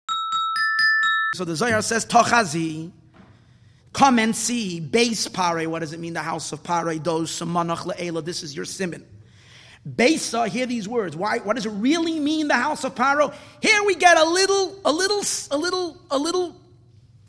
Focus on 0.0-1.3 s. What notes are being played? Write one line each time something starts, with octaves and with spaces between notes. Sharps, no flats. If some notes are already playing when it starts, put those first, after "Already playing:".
E6
E6
A6
A6
E6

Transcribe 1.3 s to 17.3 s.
So the Zohar says, Tochazi. Come and see, base pare. What does it mean? The house of pare, dos, samanach le'ela. This is your simon. Besa, hear these words. Why? What does it really mean? The house of paro. Here we get a little, a little, a little, a little,